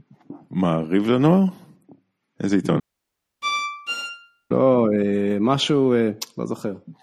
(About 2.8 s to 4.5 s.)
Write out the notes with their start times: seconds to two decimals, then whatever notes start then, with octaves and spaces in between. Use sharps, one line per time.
3.43 D6
3.88 F6